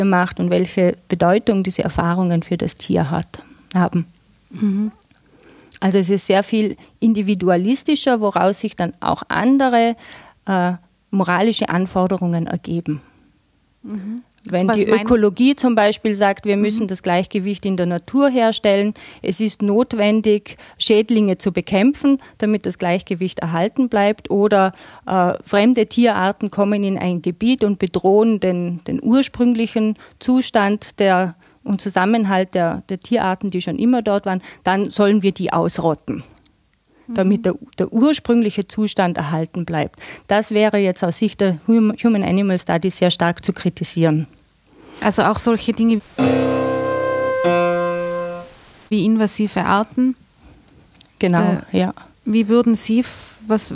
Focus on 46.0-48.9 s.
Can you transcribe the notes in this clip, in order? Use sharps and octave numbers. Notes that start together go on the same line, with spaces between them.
C2 G2 C5
F3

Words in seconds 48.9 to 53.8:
wie invasive Arten? Genau, äh, ja. Wie würden Sie, was,